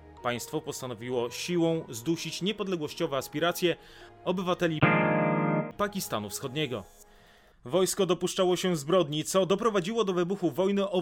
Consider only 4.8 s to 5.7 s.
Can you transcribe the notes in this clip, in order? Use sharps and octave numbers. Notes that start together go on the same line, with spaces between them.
D#3 F3 G#3 A#3 D4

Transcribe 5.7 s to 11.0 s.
Pakistanu Wschodniego. Wojsko dopuszczało się zbrodni, co doprowadziło do wybuchu wojny o